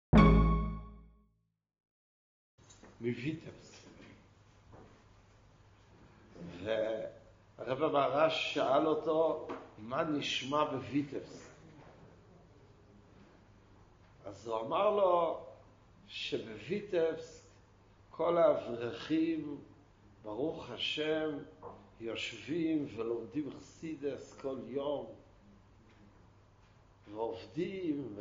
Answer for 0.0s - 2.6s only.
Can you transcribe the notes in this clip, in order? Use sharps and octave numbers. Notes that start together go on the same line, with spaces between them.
A1 G#3 C#6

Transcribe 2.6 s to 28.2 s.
מוויטבס. והרב המהר"ש שאל אותו, מה נשמע בוויטבס? אז הוא אמר לו שבוויטבס כל האברכים, ברוך השם, יושבים ולומדים חסידס כל יום, ועובדים